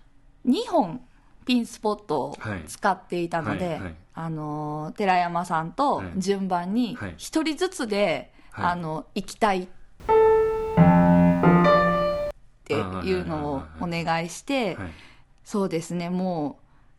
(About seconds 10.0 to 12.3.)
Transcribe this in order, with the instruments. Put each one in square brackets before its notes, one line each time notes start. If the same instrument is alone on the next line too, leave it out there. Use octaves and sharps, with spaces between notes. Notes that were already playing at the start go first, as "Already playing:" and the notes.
[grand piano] A4
F2
F3
D5